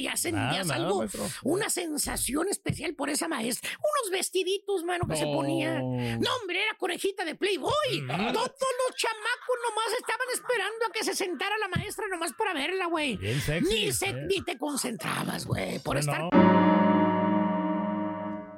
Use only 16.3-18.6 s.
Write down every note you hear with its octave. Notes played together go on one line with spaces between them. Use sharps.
G#2 F#3 D4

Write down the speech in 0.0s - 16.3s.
Ya sentías nada, algo, maestro. una sensación especial por esa maestra. Unos vestiditos, mano, que se ponía. No, hombre, era conejita de Playboy. Todos los chamacos nomás estaban esperando a que se sentara la maestra nomás para verla, güey. Bien sexy, Ni, se- eh. ni te concentrabas, güey, por No, estar no.